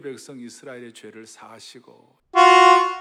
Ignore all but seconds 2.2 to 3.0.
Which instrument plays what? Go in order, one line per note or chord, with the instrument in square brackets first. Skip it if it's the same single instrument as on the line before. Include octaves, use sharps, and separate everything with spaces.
[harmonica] F4 F#4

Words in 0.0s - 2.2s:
백성 이스라엘의 죄를 사하시고